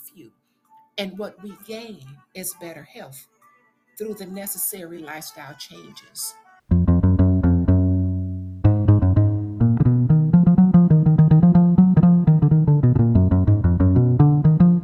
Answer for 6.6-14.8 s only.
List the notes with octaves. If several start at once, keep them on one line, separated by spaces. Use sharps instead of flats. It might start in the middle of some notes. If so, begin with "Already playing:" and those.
F2
F2
F#2
F#2
F2
F#2
G#2
G#2
F#2
G#2
A#2
D3
B2
D#3
F3
F3
F#3
F3
D#3
D#3
D#3
D#3
F3
F3
F#3
D#3
F3
D#3
D3
D#3
D3
B2
B2
A#2
F#2
F#2
G#2
F2
F#2
B2
D3
D#3
F3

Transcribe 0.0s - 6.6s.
few. And what we gain is better health through the necessary lifestyle changes